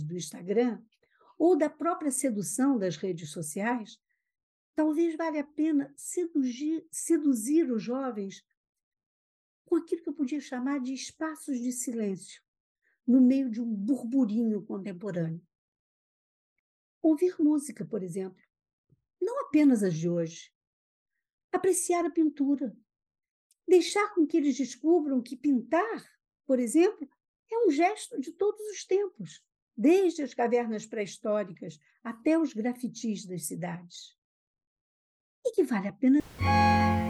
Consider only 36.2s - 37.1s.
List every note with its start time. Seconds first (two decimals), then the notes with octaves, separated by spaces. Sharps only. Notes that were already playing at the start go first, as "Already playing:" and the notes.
36.40 F#2 F3 A3 G#5 C#6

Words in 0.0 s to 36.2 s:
do Instagram, ou da própria sedução das redes sociais, talvez valha a pena seduzir, seduzir os jovens com aquilo que eu podia chamar de espaços de silêncio, no meio de um burburinho contemporâneo. Ouvir música, por exemplo, não apenas as de hoje. Apreciar a pintura. Deixar com que eles descubram que pintar, por exemplo, é um gesto de todos os tempos, desde as cavernas pré-históricas até os grafitis das cidades. E que vale a pena